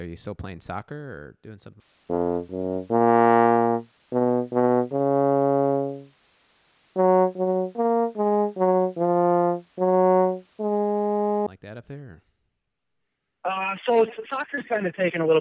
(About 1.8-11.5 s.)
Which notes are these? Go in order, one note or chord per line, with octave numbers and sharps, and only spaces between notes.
F2
F#2
A#2
B2
B2
C#3
F#3
F#3
A#3
G#3
F#3
F3
F#3
G#3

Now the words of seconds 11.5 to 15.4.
like that up there? Uh, so soccer's kind of taken a little